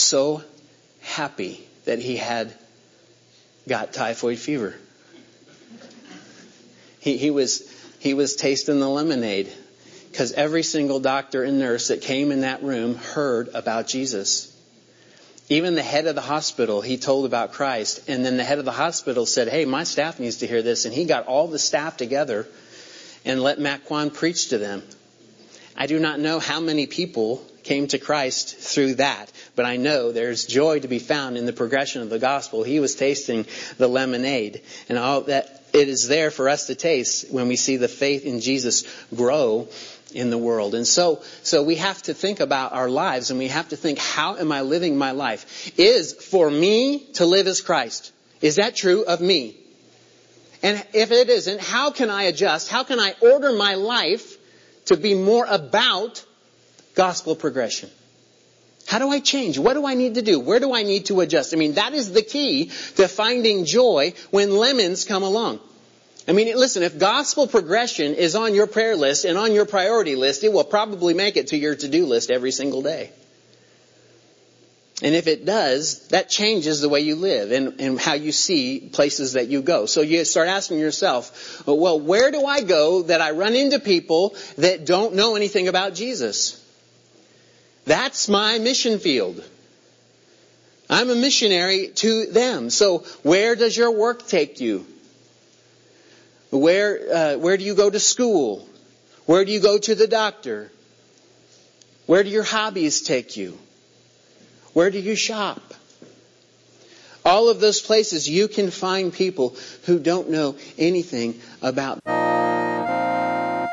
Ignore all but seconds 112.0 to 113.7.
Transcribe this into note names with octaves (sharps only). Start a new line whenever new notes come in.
A#2 F3 A#3 D#4 D#5
A#2 F3 C4 D#4 F5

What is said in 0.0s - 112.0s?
so happy that he had got typhoid fever. He, he was he was tasting the lemonade because every single doctor and nurse that came in that room heard about Jesus. Even the head of the hospital, he told about Christ. And then the head of the hospital said, Hey, my staff needs to hear this. And he got all the staff together and let Makwan preach to them. I do not know how many people came to Christ through that, but I know there's joy to be found in the progression of the gospel. He was tasting the lemonade and all that it is there for us to taste when we see the faith in Jesus grow in the world. And so, so we have to think about our lives and we have to think, how am I living my life? Is for me to live as Christ. Is that true of me? And if it isn't, how can I adjust? How can I order my life to be more about gospel progression? How do I change? What do I need to do? Where do I need to adjust? I mean, that is the key to finding joy when lemons come along. I mean, listen, if gospel progression is on your prayer list and on your priority list, it will probably make it to your to-do list every single day. And if it does, that changes the way you live and, and how you see places that you go. So you start asking yourself, well, where do I go that I run into people that don't know anything about Jesus? That's my mission field. I'm a missionary to them. So where does your work take you? Where, uh, where do you go to school? Where do you go to the doctor? Where do your hobbies take you? Where do you shop? All of those places you can find people who don't know anything about